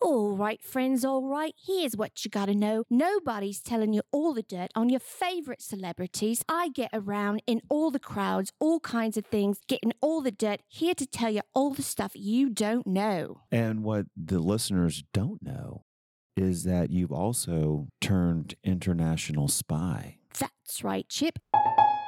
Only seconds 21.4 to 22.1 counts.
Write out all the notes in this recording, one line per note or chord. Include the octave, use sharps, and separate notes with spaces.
G#5
A5
G#5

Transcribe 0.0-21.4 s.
All right, friends, all right. Here's what you gotta know. Nobody's telling you all the dirt on your favorite celebrities. I get around in all the crowds, all kinds of things, getting all the dirt, here to tell you all the stuff you don't know. And what the listeners don't know is that you've also turned international spy. That's right, Chip.